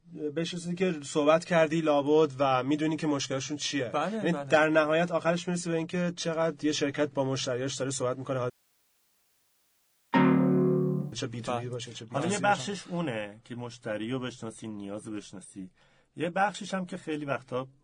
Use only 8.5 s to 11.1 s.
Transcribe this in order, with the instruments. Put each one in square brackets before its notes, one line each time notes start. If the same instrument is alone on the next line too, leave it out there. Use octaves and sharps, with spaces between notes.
[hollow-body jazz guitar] D2 F#3 C4 A#5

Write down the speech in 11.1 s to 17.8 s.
چه B to B بله. باشه چه B حالا یه بخشش اونه که مشتری رو بشناسی نیاز رو بشناسی. یه بخشش هم که خیلی وقتا